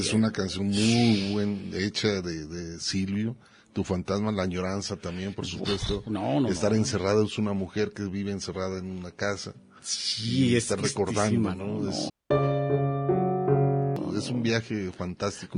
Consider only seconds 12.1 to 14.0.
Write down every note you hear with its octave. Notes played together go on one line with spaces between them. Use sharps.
C#3 D5
C#3
F#3
C#3